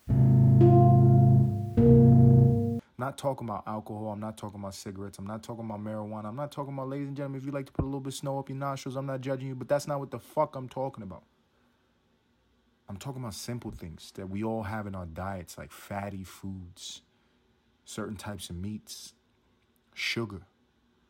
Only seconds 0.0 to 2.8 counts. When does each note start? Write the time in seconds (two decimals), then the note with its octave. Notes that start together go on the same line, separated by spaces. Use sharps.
0.09 G#2 C3
0.61 F4
1.77 G#2 C3 E3 A#3